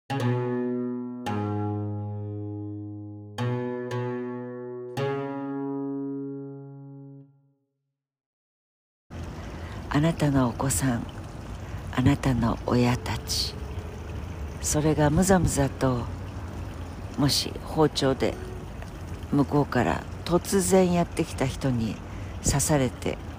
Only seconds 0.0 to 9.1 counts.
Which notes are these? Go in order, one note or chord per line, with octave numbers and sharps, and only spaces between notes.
C#3
B2
G#2
B2
B2
C#3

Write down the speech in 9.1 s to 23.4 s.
あなたのお子さんあなたの親たち。それがむざむざともし包丁で向こうから突然やってきた人に刺されて